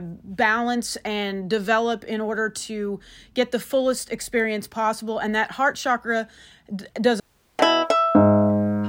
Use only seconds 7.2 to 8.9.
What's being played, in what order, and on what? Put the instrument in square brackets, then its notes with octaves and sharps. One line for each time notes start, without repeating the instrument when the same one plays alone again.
[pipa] B2 E4
E5
[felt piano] G#2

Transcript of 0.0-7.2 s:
balance and develop in order to get the fullest experience possible. And that heart chakra d- does